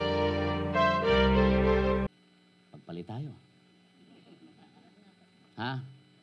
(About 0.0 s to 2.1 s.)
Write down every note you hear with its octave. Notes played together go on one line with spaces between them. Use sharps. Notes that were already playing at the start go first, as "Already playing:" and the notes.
Already playing: F2 D3 G3 A#4 D5
C5 E5
C2 C3 G3 A#4 D5
A4 C5
A4 C5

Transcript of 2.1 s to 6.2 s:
Pagpalit tayo. Ha?